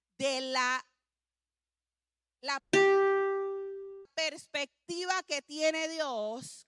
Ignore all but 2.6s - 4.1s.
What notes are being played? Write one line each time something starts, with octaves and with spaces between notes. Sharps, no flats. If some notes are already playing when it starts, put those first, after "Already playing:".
G4